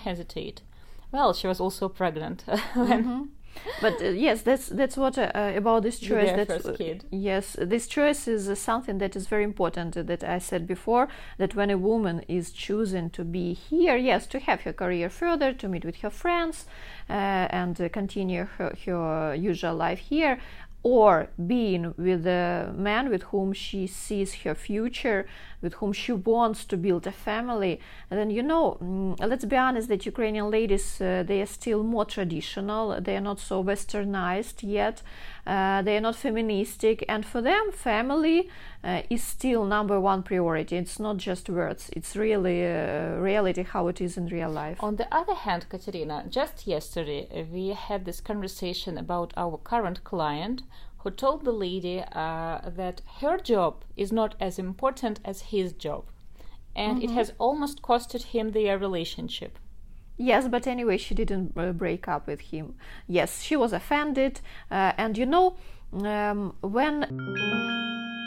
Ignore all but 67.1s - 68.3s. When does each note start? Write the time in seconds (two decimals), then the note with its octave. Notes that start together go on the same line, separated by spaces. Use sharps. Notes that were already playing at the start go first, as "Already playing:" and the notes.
Already playing: C3
67.19 F6
67.27 G3
67.35 G#3 G#6 D#7 G7
67.52 A#3 F6
67.68 G#6 D#7 G7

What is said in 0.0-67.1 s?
hesitate. Well, she was also pregnant mm-hmm. but uh, yes, that's that's what uh, about this choice. First kid. yes, this choice is uh, something that is very important. uh, that I said before that when a woman is choosing to be here, yes, to have her career further, to meet with her friends, uh, and uh, continue her, her usual life here. Or being with a man with whom she sees her future, with whom she wants to build a family, and then you know, mm, let's be honest, that Ukrainian ladies uh, they are still more traditional. They are not so westernized yet. Uh, they are not feministic, and for them, family uh, is still number one priority. It's not just words; it's really uh, reality, how it is in real life. On the other hand, Katerina, just yesterday we had this conversation about our current client who told the lady uh, that her job is not as important as his job. And it has almost costed him their relationship. Yes, but anyway, she didn't uh, break up with him. Yes, she was offended, uh, and you know, um, when